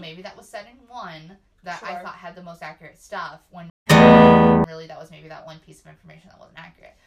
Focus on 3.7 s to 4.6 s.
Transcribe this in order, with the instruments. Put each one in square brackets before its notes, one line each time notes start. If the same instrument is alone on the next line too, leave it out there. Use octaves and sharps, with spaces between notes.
[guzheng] E2 G3 D#5 [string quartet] A3 B3